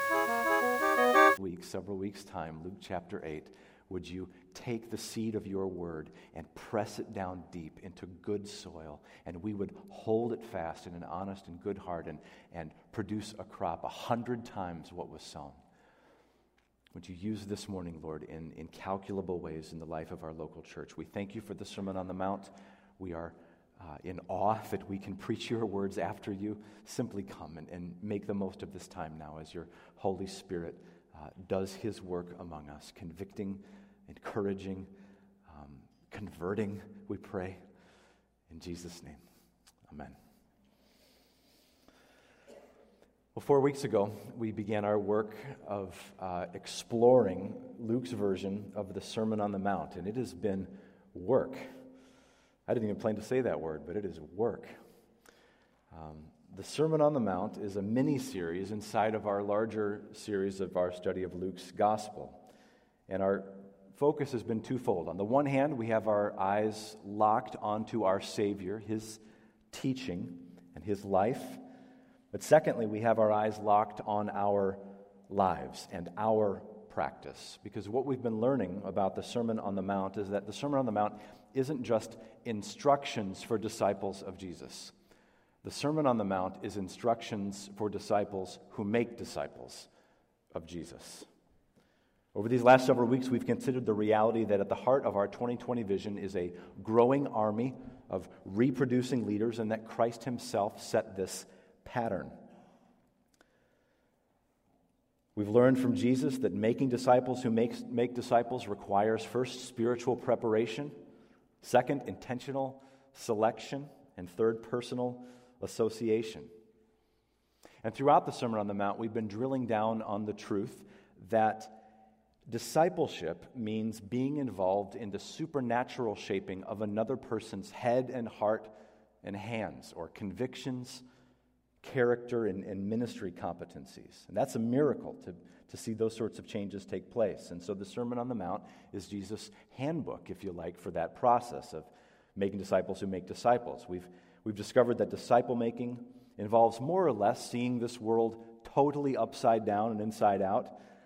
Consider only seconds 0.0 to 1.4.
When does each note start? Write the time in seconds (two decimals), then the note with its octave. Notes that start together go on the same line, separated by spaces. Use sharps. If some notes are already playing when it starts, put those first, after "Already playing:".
Already playing: C#5
0.10 E4 G#4
0.27 A#3
0.45 E4 G#4
0.62 B3
0.80 D#4 G4
0.97 B3 D#5
1.14 D#4 G4 C#5